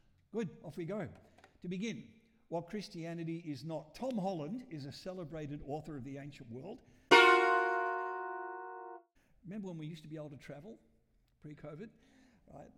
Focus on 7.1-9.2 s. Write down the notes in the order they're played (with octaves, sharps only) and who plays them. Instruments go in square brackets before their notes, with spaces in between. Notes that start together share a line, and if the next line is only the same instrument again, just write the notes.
[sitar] F4 F#4 A#4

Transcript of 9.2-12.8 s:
Remember when we used to be able to travel pre COVID? Right?